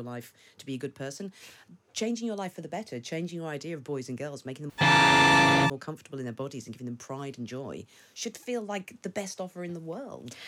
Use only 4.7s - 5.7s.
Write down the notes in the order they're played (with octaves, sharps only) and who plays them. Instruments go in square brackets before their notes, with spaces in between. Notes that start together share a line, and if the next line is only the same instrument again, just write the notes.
[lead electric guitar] C#3 E3 [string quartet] A5 A#5 D6